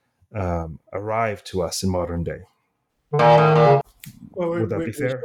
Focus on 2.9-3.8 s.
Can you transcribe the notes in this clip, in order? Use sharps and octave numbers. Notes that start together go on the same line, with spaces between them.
D3
A#2 D#3
A2
A#2
C#3